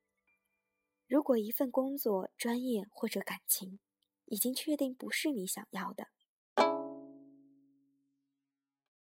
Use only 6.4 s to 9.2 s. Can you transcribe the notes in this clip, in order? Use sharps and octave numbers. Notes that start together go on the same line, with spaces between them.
C#3 D4 E4